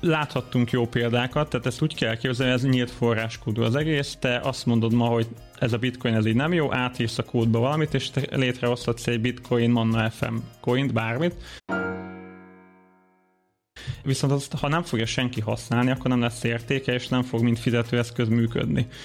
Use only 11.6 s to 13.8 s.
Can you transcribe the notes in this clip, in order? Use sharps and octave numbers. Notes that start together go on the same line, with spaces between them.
F#2 E4 A#4 F6